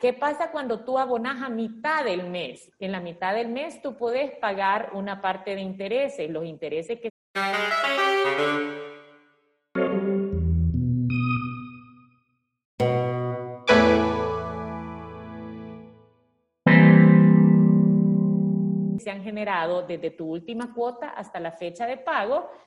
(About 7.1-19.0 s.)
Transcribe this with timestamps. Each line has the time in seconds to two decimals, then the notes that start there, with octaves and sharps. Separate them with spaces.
7.35 G3
7.53 G#3
7.70 E5
7.83 C#4
7.98 G4
8.24 C#3
8.38 D3
9.75 F#3 C4 A4 C#5 D#5 F5
9.92 G3
10.33 E2
10.74 B2
11.10 B2 D#6
12.80 B2
13.67 E2 A2 A3 B4 G#5 D6
16.66 E3 G3 A#3 C4 B4 C5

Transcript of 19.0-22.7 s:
se han generado desde tu última cuota hasta la fecha de pago